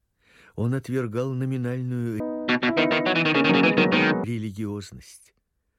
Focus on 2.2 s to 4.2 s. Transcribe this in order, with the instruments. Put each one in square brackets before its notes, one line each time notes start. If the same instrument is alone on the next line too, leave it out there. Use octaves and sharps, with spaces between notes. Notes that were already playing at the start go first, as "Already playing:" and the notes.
Already playing: [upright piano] B3 D#4
[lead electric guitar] B2
B2
[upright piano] E4
[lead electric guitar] D#3 [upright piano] B3 D#4
[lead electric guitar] D#3
F#3
E3
D#3
[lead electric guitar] C#3 [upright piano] A#3 C#4
[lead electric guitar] D#3
[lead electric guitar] C#3 [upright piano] F#3 A#3
[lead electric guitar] E3 [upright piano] G#3 B3
[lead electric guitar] D#3 [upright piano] F#3 A#3
[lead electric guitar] D#3 [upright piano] G#3 B3